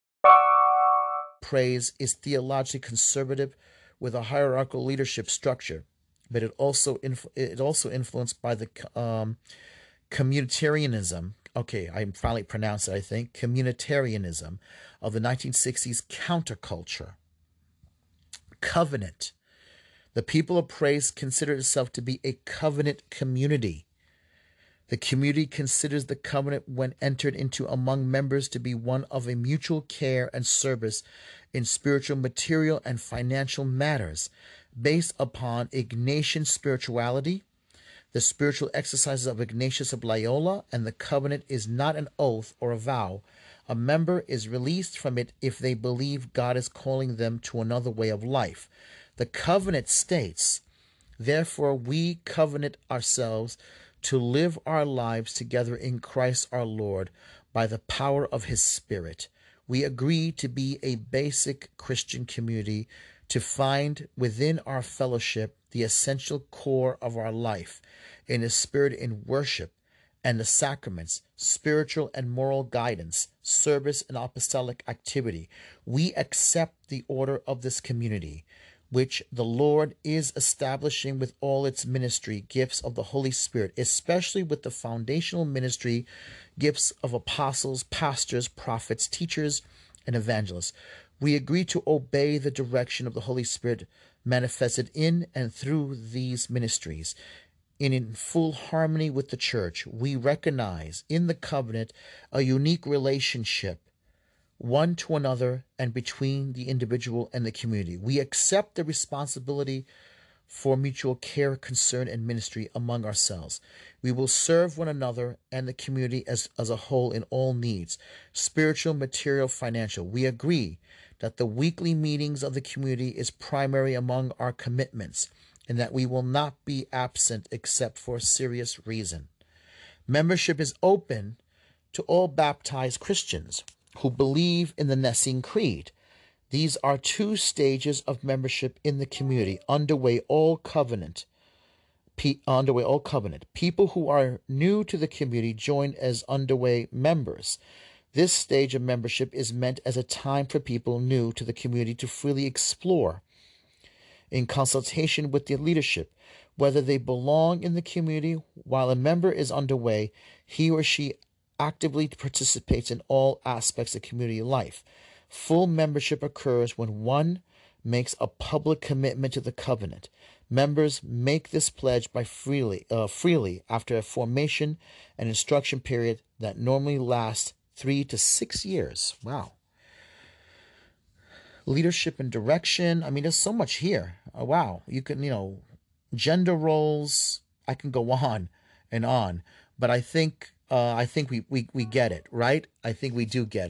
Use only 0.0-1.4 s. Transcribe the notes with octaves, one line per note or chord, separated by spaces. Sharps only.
D5 F#5 C#6 D6 E6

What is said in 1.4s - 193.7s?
praise is theologically conservative with a hierarchical leadership structure, but it also it also influenced by the um, communitarianism okay, I finally pronounced it, I think, communitarianism of the 1960s counterculture. Covenant. The people of praise considered itself to be a covenant community. The community considers the covenant when entered into among members to be one of a mutual care and service in spiritual, material, and financial matters based upon Ignatian spirituality, the spiritual exercises of Ignatius of Loyola, and the covenant is not an oath or a vow. A member is released from it if they believe God is calling them to another way of life. The covenant states, Therefore, we covenant ourselves to live our lives together in Christ our Lord by the power of his Spirit. We agree to be a basic Christian community, to find within our fellowship the essential core of our life in a spirit in worship and the sacraments, spiritual and moral guidance, service and apostolic activity. We accept the order of this community which the Lord is establishing with all its ministry gifts of the Holy Spirit, especially with the foundational ministry gifts of apostles, pastors, prophets, teachers, and evangelists. We agree to obey the direction of the Holy Spirit manifested in and through these ministries. And in full harmony with the church, we recognize in the covenant a unique relationship one to another and between the individual and the community. We accept the responsibility for mutual care, concern, and ministry among ourselves. We will serve one another and the community as, as a whole in all needs spiritual, material, financial. We agree that the weekly meetings of the community is primary among our commitments and that we will not be absent except for a serious reason. Membership is open to all baptized Christians who believe in the Nicene Creed. These are two stages of membership in the community, underway all covenant. underway all covenant. People who are new to the community join as underway members. This stage of membership is meant as a time for people new to the community to freely explore, in consultation with the leadership, whether they belong in the community. While a member is underway, he or she actively participates in all aspects of community life. Full membership occurs when one makes a public commitment to the covenant. Members make this pledge by freely, uh, freely after a formation and instruction period that normally lasts three to six years. Wow. Leadership and direction. I mean, there's so much here. Oh, wow. You can, you know, gender roles. I can go on and on. But I think uh, I think we, we, we get it, right? I think we do get